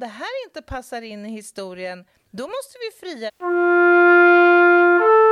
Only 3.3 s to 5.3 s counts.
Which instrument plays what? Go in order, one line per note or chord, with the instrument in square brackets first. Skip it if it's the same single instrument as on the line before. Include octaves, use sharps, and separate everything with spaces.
[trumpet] F4
A4